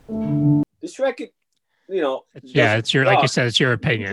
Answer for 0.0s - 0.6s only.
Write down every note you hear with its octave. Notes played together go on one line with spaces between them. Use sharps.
A3
D3
D3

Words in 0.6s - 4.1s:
this record, you know. Yeah, it's your suck. like you said, it's your opinion.